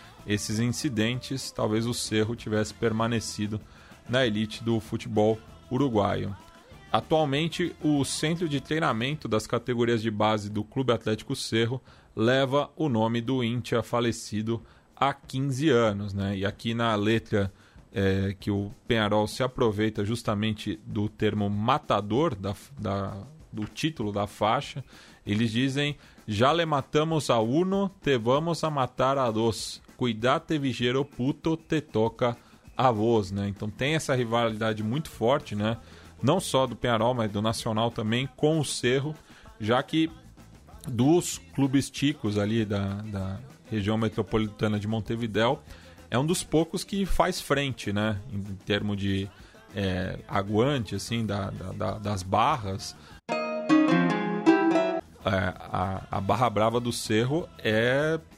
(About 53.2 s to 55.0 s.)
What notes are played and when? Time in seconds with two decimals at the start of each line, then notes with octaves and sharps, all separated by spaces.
53.29 A#3 D#5
53.69 C#4 D#4
53.88 F3 C4
54.10 G#3
54.46 E4 G4
54.71 F#3 E5